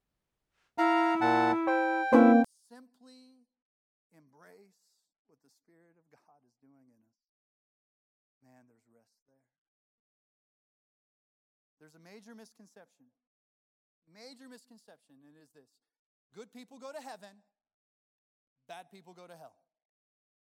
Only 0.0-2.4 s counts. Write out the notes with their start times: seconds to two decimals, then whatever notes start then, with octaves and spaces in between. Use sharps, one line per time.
0.78 E4 F5 A#5
1.21 A#2 F#5 A5
1.67 C5 G5
2.13 A#3 C4 C#4 E4 B4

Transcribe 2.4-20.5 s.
simply embrace what the Spirit of God is doing in us. Man, there's rest there. There's a major misconception. Major misconception, and it is this good people go to heaven, bad people go to hell.